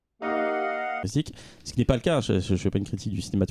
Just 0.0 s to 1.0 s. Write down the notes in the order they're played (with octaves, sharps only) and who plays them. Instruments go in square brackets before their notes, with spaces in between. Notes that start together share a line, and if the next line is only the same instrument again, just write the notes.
[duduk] A#3 [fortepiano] D#4 [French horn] G4 [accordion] D#5 F5 F#5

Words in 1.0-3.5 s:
Ce qui n'est pas le cas, je ne fais pas une critique du cinéma de